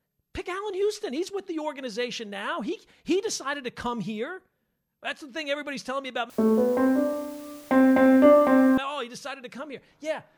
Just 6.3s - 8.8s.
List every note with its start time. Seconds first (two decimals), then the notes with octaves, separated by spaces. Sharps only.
6.38 A3
6.57 B3
6.77 C4
6.95 D4
7.71 C4
7.96 C4
8.22 D4
8.47 C4